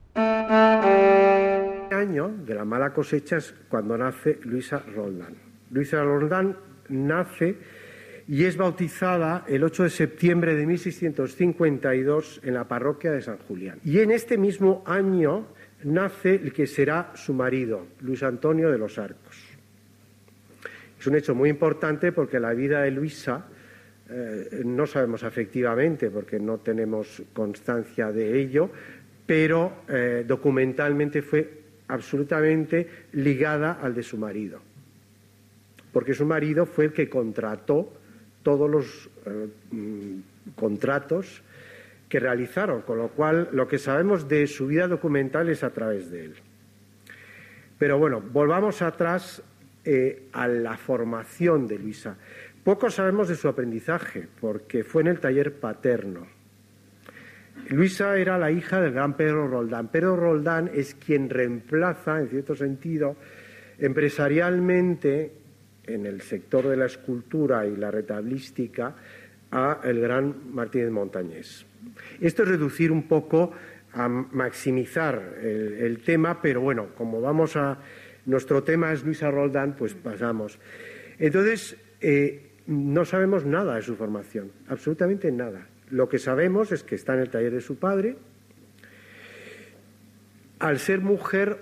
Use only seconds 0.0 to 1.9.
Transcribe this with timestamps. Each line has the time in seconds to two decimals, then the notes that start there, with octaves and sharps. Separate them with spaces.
0.16 A3
0.50 A3
0.83 G3